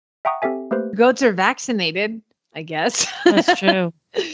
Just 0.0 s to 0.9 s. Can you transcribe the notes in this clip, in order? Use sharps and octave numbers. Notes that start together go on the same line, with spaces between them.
E5 F#5 G5 A#5 C#6 D#6
C4 G4 A4 E5 G#5
A3 A#3 G4 B4 C5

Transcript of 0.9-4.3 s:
goats are vaccinated, I guess. that's true.